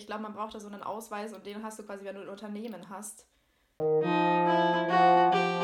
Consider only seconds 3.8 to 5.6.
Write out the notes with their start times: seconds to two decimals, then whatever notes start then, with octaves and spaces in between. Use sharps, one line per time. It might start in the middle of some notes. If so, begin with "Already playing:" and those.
Already playing: D#3
4.02 F3 D#4
4.45 E4
4.88 F3 F#4
5.32 F3 G4